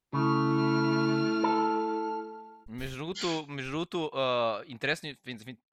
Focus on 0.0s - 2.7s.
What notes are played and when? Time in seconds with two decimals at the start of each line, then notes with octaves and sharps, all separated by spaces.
0.13 C#3 A3 E4 F6
1.44 A4